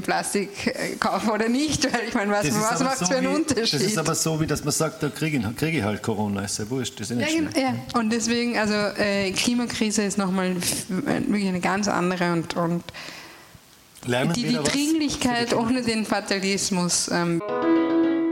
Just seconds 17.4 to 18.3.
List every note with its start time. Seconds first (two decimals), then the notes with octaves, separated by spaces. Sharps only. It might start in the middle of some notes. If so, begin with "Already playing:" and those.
Already playing: G#3
17.49 B3
17.62 E4
17.76 C#4
17.90 E4
18.03 C#4